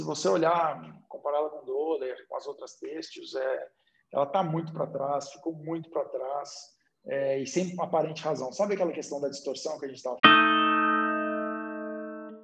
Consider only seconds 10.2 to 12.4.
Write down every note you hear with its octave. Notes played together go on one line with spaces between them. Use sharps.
A3 D#4 D#5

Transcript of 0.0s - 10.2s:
você olhar, compará-la com o dólar, com as outras têxteis, é, ela está muito para trás, ficou muito para trás é, e sem aparente razão. Sabe aquela questão da distorção que a gente estava